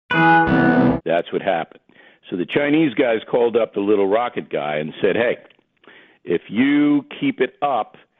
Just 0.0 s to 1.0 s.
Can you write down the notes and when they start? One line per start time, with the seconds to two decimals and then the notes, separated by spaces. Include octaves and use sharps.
0.11 E3 G#4 B4
0.47 C2 E3 B3